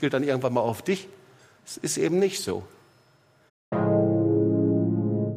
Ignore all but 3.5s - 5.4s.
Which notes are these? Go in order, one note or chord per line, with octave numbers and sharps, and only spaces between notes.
A2 C#3 F3 G#3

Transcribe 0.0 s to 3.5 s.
gilt dann irgendwann mal auf dich. Es ist eben nicht so.